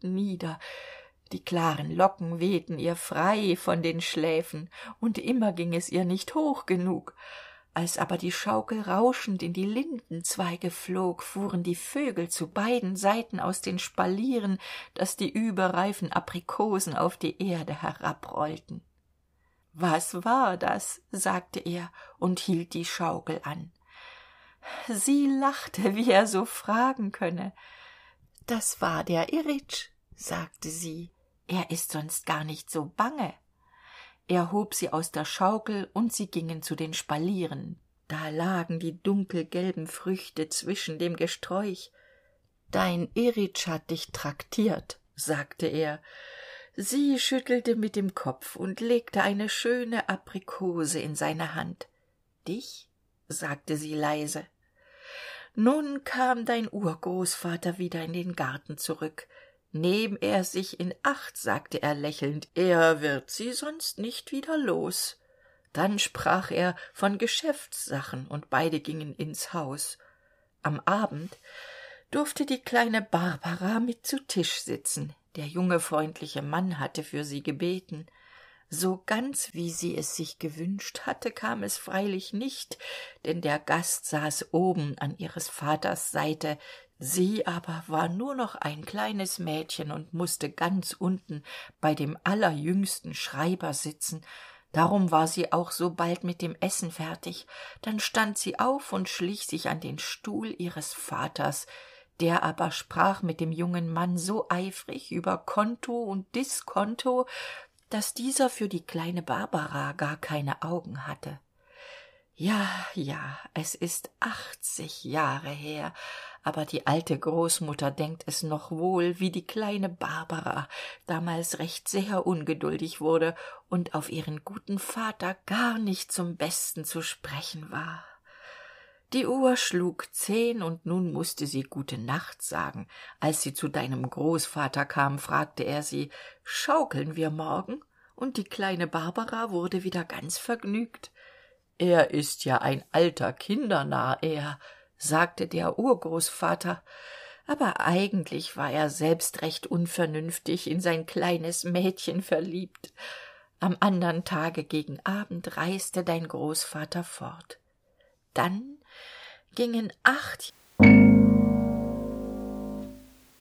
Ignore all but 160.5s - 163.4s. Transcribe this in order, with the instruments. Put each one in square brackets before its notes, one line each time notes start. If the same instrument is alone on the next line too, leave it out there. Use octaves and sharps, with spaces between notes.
[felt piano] G#1 A#3 C#7